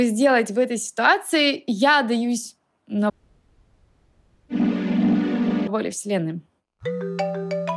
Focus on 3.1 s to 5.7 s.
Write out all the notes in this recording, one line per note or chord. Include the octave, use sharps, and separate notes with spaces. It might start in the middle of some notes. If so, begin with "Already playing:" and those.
F#3 G#3 A#3 B3 D4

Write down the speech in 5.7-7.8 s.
волю Вселенной.